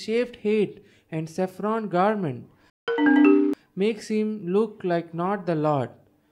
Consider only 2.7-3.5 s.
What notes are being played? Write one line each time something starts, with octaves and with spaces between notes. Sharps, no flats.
A#4
D4
C4
D4
G4